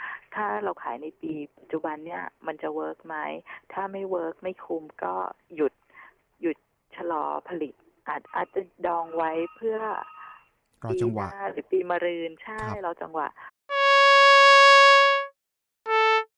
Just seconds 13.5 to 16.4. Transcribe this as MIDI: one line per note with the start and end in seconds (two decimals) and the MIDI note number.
13.72 15.26 73
15.88 16.19 69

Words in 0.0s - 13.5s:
ถ้าเราขายในปีปัจจุบันเนี่ย มันจะ work ไหม ถ้าไม่ work ไม่คุ้มก็ หยุดหยุดชะลอผลิตอาจอาจจะดองไว้เพื่อรอจังหวะปีหน้าหรือปีมะรืนใช่ครับเราจังหวะ